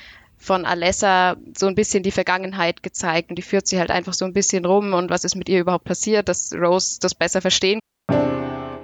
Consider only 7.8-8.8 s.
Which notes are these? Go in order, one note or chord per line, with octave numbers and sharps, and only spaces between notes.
E2 C3 C4 D4